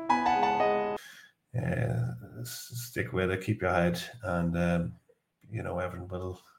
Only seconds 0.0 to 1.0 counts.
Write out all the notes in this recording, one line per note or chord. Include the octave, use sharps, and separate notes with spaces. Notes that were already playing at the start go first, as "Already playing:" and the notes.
Already playing: E4
B3 G#5 B5
F#5 A5
G#3
F#5 A5
G#3 D#5 F#5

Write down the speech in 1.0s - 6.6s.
uh, stick with it, keep your head, and um, you know everyone will